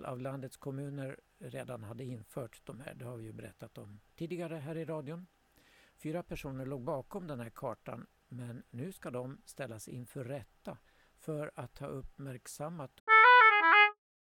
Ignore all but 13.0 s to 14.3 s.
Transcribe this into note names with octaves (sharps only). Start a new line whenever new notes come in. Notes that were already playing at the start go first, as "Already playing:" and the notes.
A4
B4
A4
G#4
E4
G#4